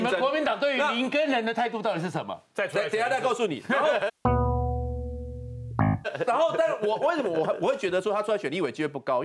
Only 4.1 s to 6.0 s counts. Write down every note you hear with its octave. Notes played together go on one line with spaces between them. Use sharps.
D2 A#2 B3
G#1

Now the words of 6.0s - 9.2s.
然后，但我为什么我我会觉得说他出来选立委机会不高？